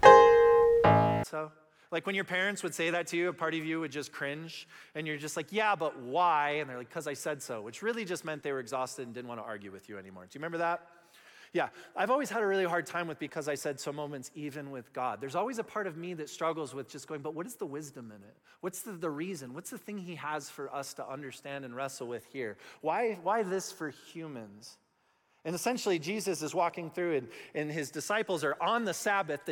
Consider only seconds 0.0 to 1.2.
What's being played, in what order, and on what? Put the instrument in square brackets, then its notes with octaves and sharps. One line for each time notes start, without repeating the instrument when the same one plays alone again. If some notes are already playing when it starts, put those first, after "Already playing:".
[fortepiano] G#4 C5 [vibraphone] A#4
[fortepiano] A1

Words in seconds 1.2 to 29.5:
so? Like when your parents would say that to you, a part of you would just cringe, and you're just like, yeah, but why? And they're like, because I said so, which really just meant they were exhausted and didn't want to argue with you anymore. Do you remember that? Yeah, I've always had a really hard time with because I said so moments, even with God. There's always a part of me that struggles with just going, but what is the wisdom in it? What's the, the reason? What's the thing He has for us to understand and wrestle with here? Why, why this for humans? And essentially, Jesus is walking through, and, and his disciples are on the Sabbath, the